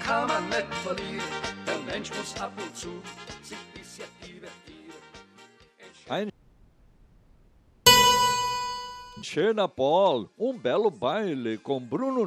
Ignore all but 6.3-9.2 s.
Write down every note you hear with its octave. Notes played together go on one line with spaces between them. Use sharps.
B4